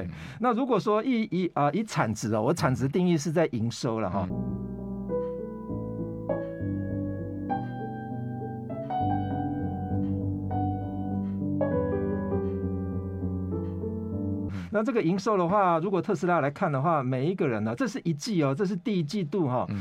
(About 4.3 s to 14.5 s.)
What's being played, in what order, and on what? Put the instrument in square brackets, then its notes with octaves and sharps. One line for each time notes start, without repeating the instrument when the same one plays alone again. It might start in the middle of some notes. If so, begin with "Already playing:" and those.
Already playing: [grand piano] B1 G3 G4
B1
G3
E3 B4
A3
A1
E3
E3 C#5
G1
G1
E3
B2 G5
A3
B2
A3
C#3 E5
F#5
G1
G5
C#3 F#5
F#2
G1
G1
G1 F#5
G2
G3
D3
C#5
E2 B4
G4
G3
G4
F#2 G4
F#2
F#2
F#2
E3 A4
A3
G2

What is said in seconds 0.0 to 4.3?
嗯、那如果说以以啊以产值哦，我产值定义是在营收了哈。